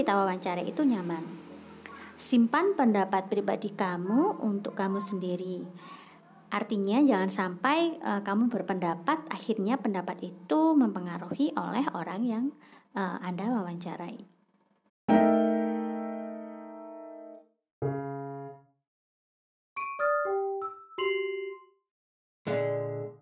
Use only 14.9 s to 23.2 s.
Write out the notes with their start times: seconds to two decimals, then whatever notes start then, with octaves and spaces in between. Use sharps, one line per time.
15.08 A3 D#4 A#4 E5 G5
17.82 C#3
19.76 C#6 D7 D#7
19.99 D5 D#6 F6 A6
20.25 G4 G5
20.62 E6
20.98 F#4 G4 C6 C7 F7 F#7
22.47 A#2 D3 G#3